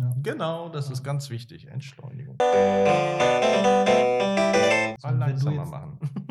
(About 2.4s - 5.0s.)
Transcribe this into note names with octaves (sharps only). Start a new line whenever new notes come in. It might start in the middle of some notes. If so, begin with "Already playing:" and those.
Already playing: B3 D4
G2
D3 F3
B2 B3 D4
A3 C4
G3
B3
B2 A3 C4
G3
E4 G4
A2 G4 B4
D5
A4 C5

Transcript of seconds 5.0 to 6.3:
So, Mal langsamer jetzt, machen.